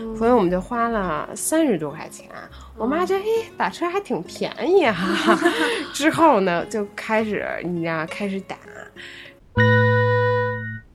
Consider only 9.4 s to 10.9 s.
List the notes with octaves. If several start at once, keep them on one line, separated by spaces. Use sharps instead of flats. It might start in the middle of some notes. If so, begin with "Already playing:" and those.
A2 B4 F#6 A#6